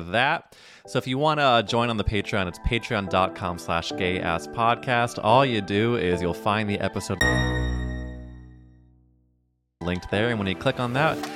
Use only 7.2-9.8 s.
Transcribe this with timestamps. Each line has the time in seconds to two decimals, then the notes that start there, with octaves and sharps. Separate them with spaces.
7.21 B1 A#6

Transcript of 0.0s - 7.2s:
that. So if you want to join on the Patreon, it's patreon.com slash gay ass podcast. All you do is you'll find the episode